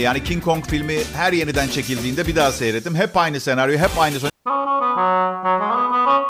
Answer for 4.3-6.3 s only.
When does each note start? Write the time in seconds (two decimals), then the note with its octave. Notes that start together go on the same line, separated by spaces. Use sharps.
4.46 B3
4.50 C#4
4.65 C#4
4.81 B3
4.97 F#3
5.44 F#3
5.60 G#3
5.70 A#3
5.76 B3
5.92 B3
6.06 C#4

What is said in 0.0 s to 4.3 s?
Yani King Kong filmi her yeniden çekildiğinde bir daha seyrettim. Hep aynı senaryo, hep aynı son.